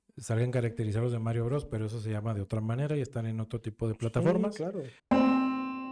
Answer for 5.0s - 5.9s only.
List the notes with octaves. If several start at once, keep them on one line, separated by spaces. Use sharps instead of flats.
C4